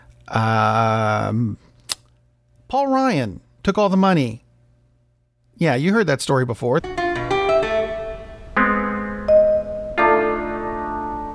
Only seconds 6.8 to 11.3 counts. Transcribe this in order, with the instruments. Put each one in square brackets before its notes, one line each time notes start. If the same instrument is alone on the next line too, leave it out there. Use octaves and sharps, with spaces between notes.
[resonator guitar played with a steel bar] F#4
F4
B2
G4
E5
A3
[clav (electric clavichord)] G#3 B3 C4
[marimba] D#5
[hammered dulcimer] A3 D4 D#4 [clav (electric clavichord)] F4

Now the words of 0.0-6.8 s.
um, Paul Ryan took all the money. Yeah, you heard that story before.